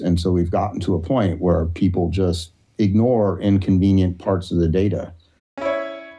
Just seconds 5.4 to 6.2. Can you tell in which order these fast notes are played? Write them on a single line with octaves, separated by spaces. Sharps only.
C#4 E4 C#5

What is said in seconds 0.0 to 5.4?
And so we've gotten to a point where people just ignore inconvenient parts of the data.